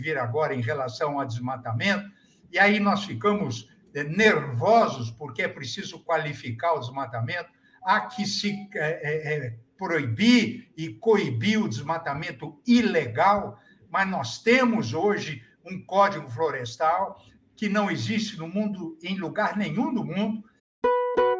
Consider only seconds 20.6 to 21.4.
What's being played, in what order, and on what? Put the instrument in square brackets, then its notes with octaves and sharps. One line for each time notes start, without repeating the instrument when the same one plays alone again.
[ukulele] B4
F#4 B4